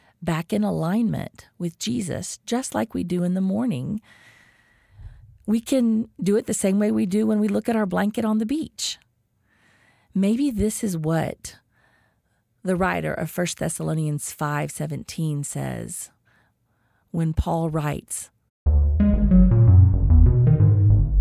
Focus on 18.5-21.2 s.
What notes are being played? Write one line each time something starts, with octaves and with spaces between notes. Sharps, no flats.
D2
G#3
G1
F#3
A#2
F#2
G1
E2
B2
D#3
G#2
G1